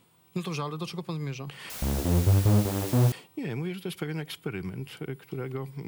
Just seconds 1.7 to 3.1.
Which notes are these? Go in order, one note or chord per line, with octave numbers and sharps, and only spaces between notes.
C#2
F2
G2
G#2
G2
B2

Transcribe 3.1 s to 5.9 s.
Nie, mówię, że to jest pewien eksperyment, którego